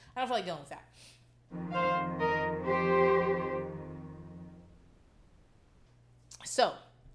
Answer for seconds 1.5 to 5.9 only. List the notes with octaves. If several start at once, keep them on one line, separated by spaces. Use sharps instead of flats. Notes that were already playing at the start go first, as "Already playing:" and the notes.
Already playing: F2 D#3
C5 F5
A#4 D#5
G4 C5